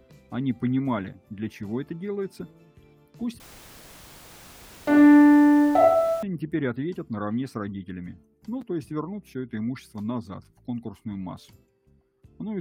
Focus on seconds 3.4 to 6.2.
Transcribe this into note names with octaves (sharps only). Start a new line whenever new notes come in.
D4
E5